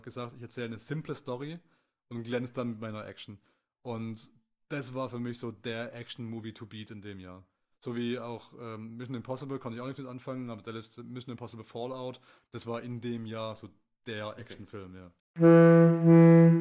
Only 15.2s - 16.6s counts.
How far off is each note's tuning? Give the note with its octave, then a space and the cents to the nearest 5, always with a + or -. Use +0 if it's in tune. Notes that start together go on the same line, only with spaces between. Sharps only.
E3 +20
E3 +15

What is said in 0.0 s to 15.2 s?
gesagt, ich erzähle eine simple Story und glänzt dann mit meiner Action. Und das war für mich so der Action-Movie to beat in dem Jahr. So wie auch ähm, Mission Impossible konnte ich auch nicht mit anfangen, aber der letzte Mission Impossible Fallout, das war in dem Jahr so der Actionfilm, ja.